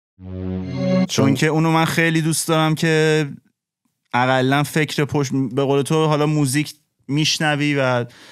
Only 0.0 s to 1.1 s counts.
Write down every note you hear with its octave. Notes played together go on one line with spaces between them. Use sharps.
F#2
C3 F#3 C#5 C7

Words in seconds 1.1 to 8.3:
چون که اونو من خیلی دوست دارم که اقلا فکر پشت به قول تو حالا موزیک میشنوی و